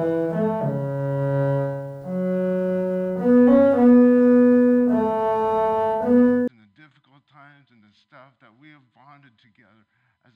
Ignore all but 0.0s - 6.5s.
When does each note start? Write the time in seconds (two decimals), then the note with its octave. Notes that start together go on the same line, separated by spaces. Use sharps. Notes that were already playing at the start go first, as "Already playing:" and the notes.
Already playing: E3
0.34 A3
0.63 C#3
2.06 F#3
3.19 B3
3.47 C#4
3.77 B3
4.90 A3
6.04 B3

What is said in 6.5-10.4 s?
and the difficult times and the stuff that we have bonded together as